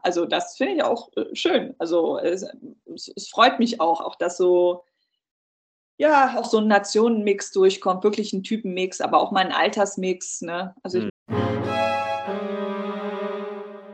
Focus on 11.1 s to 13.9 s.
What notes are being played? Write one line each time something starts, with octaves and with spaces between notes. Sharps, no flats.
G2 A#2 C#3 F3 C4
C#5 E5 G#5
G3 G#3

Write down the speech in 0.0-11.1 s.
Also das finde ich auch äh, schön. Also es, es, freut mich auch, auch dass so ja, auch so ein Nationenmix durchkommt, wirklich ein Typenmix, aber auch mal ein Altersmix. Ne? Also ich mhm.